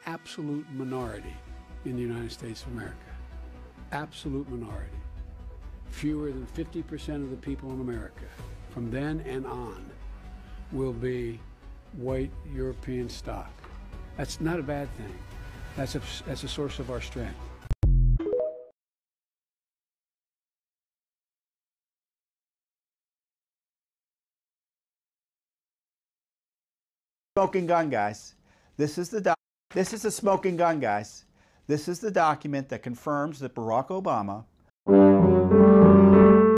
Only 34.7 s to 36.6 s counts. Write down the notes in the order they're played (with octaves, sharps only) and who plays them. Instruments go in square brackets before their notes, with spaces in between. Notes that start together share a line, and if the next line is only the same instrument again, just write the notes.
[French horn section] G2 [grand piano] G3
[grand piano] F#2 [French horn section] F#3
[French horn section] G3 [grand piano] A3
[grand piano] F#2
A3